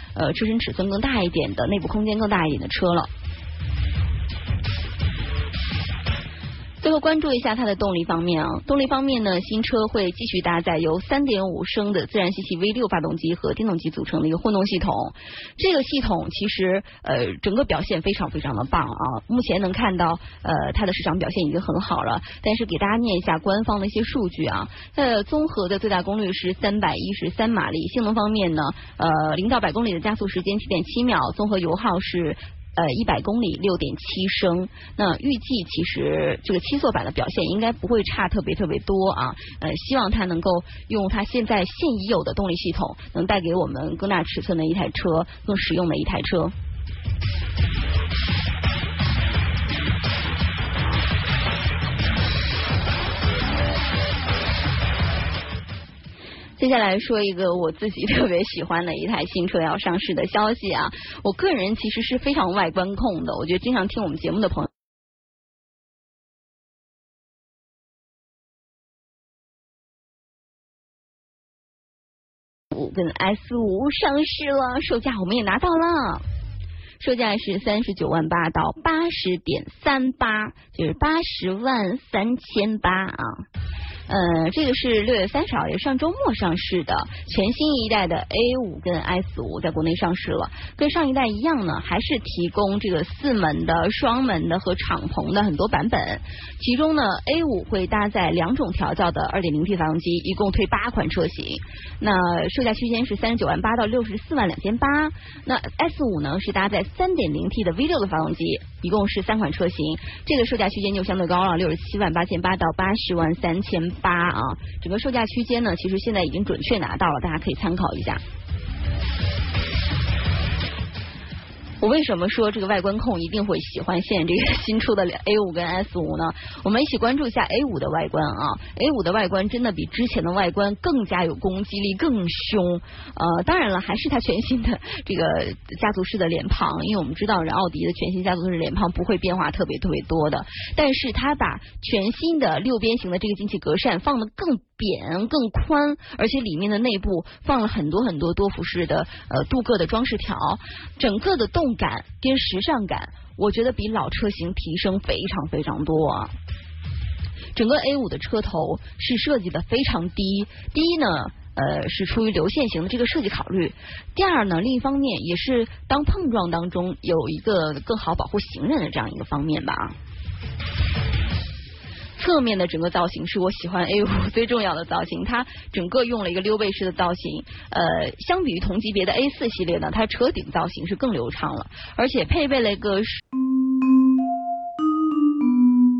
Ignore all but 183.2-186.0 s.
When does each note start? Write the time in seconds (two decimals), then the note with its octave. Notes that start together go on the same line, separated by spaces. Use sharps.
183.33 C4
183.82 C4
184.18 F5
184.79 D#4
185.11 D4
185.41 B3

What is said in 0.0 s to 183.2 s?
呃车身尺寸更大一点的、内部空间更大一点的车了。最后关注一下它的动力方面啊，动力方面呢，新车会继续搭载由三点五升的自然吸气 V 六发动机和电动机组成的一个混动系统。这个系统其实呃整个表现非常非常的棒啊，目前能看到呃它的市场表现已经很好了。但是给大家念一下官方的一些数据啊，它综合的最大功率是三百一十三马力，性能方面呢，呃零到百公里的加速时间七点七秒，综合油耗是。呃，一百公里六点七升，那预计其实这个七座版的表现应该不会差特别特别多啊。呃，希望它能够用它现在现已有的动力系统，能带给我们更大尺寸的一台车，更实用的一台车。接下来说一个我自己 特别喜欢的一台新车要上市的消息啊！我个人其实是非常外观控的，我觉得经常听我们节目的朋友，五跟 S 五上市了，售价我们也拿到了，售价是三十九万八到八十点三八，就是八十万三千八啊。呃，这个是六月三十号，也上周末上市的 全新一代的 A 五跟 S 五，在国内上市了。跟上一代一样呢，还是提供这个四门的、双门的和敞篷的很多版本。其中呢，A 五会搭载两种调教的二点零 T 发动机，一共推八款车型。那售价区间是三十九万八到六十四万两千八。那 S 五呢是搭载三点零 T 的 V 六的发动机，一共是三款车型。这个售价区间就相对高了，六十七万八千八到八十万三千。八啊，整个售价区间呢，其实现在已经准确拿到了，大家可以参考一下。我为什么说这个外观控一定会喜欢现这个 新出的 A 五跟 S 五呢？我们一起关注一下 A 五的外观啊！A 五的外观真的比之前的外观更加有攻击力，更凶。呃，当然了，还是它全新的这个家族式的脸庞，因为我们知道，人奥迪的全新家族式脸庞不会变化特别特别多的。但是它把全新的六边形的这个进气格栅放的更扁、更宽，而且里面的内部放了很多很多多辐式的呃镀铬的装饰条，整个的动。感跟时尚感，我觉得比老车型提升非常非常多啊！整个 A 五的车头是设计的非常低，第一呢，呃，是出于流线型的这个设计考虑；第二呢，另一方面也是当碰撞当中有一个更好保护行人的这样一个方面吧。侧面的整个造型是我喜欢 A 五 最重要的造型，它整个用了一个溜背式的造型，呃，相比于同级别的 A 四系列呢，它车顶造型是更流畅了，而且配备了一个